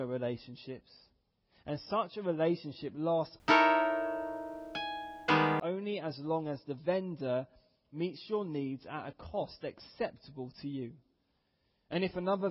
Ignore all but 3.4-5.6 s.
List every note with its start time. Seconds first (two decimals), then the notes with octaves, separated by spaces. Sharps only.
3.48 D#4 E4 A4 A#4 C#5
4.75 G#5
5.28 D#3 G3 G#3 B3 G#4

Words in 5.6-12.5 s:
only as long as the vendor meets your needs at a cost acceptable to you. And if another